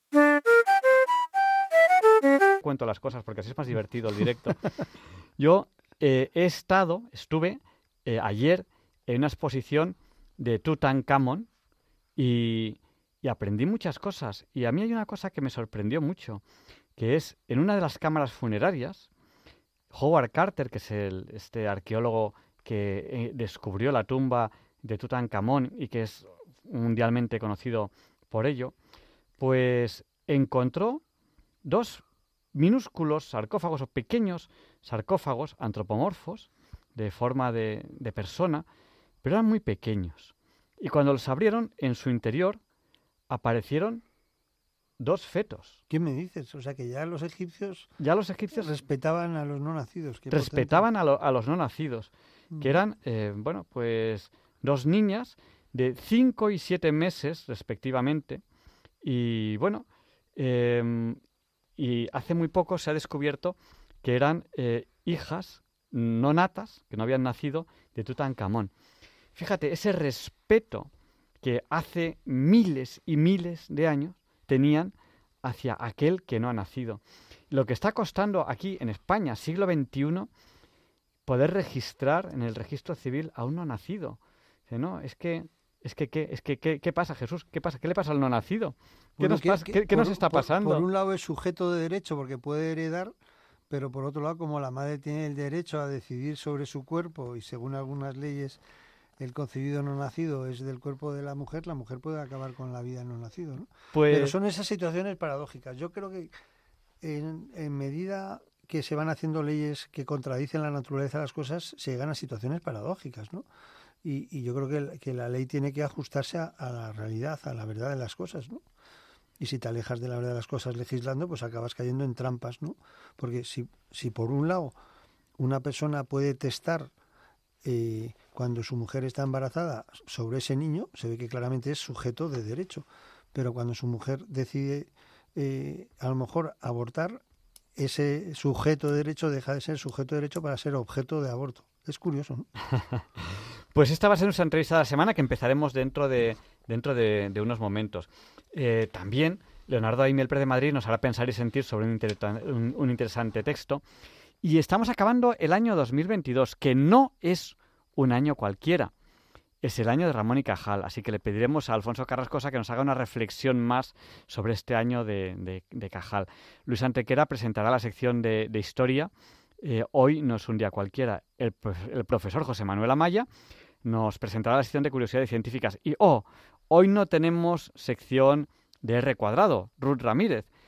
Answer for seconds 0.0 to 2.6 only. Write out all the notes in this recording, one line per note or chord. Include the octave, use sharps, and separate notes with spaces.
D4
A#4
G5
C5
B5
G5
E5
F#5
A4
C#4
G4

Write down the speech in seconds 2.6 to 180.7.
cuento las cosas porque así es más divertido el directo. yo eh, he estado, estuve eh, ayer en una exposición de Tutankamón y, y aprendí muchas cosas. Y a mí hay una cosa que me sorprendió mucho, que es en una de las cámaras funerarias, Howard Carter, que es el, este arqueólogo que eh, descubrió la tumba de Tutankamón y que es mundialmente conocido por ello, pues encontró dos minúsculos sarcófagos o pequeños sarcófagos antropomorfos de forma de, de persona, pero eran muy pequeños. Y cuando los abrieron, en su interior aparecieron dos fetos. ¿Qué me dices? O sea que ya los egipcios... Ya los egipcios... Respetaban a los no nacidos. respetaban a, los no nacidos, que mm. eran, eh, bueno, pues dos niñas de cinco y siete meses respectivamente. Y bueno, em, y hace muy poco se ha descubierto que eran eh, hijas no natas, que no habían nacido, de Tutankamón. Fíjate, ese respeto que hace miles y miles de años tenían hacia aquel que no ha nacido. Lo que está costando aquí en España, siglo XXI, poder registrar en el registro civil a un no nacido. no, es que es que, ¿qué, es que, ¿qué, pasa, Jesús? ¿Qué pasa? ¿Qué le pasa al no nacido? ¿Qué, nos, nos, está pasando? por, un lado es sujeto de derecho porque puede heredar, pero por otro lado, como la madre tiene el derecho a decidir sobre su cuerpo y según algunas leyes el concebido no nacido es del cuerpo de la mujer, la mujer puede acabar con la vida no nacido, ¿no? Pues... Pero son esas situaciones paradójicas. Yo creo que en, medida que se van haciendo leyes que contradicen la naturaleza de las cosas, se llegan a situaciones paradójicas, ¿no? Y, yo creo que, que, la ley tiene que ajustarse a, la realidad, a la verdad de las cosas, ¿no? Y si te alejas de la verdad de las cosas legislando, pues acabas cayendo en trampas, ¿no? Porque si, si por un lado una persona puede testar eh, cuando su mujer está embarazada sobre ese niño, se ve que claramente es sujeto de derecho. Pero cuando su mujer decide eh, a lo mejor abortar, ese sujeto de derecho deja de ser sujeto de derecho para ser objeto de aborto. Es curioso, ¿no? pues esta va a ser nuestra entrevista de la semana que empezaremos dentro de, dentro de, unos momentos. Eh, también Leonardo Aimel de Madrid nos hará pensar y sentir sobre un, un interesante texto y estamos acabando el año 2022, que no es un año cualquiera. Es el año de Ramón y Cajal, así que le pediremos a Alfonso Carrascosa que nos haga una reflexión más sobre este año de, Cajal. Luis Antequera presentará la sección de, historia. Eh, hoy no es un día cualquiera. El, el, profesor José Manuel Amaya nos presentará la sección de curiosidades científicas. Y, oh, hoy no tenemos sección de R cuadrado, Ruth Ramírez,